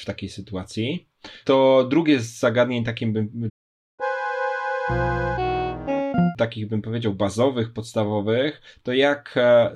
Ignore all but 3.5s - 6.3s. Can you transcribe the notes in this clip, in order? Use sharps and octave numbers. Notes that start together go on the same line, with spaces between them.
B4 C5 G#5
B1 F3
E2 D#3 F#4
C#4
F3 B3 F5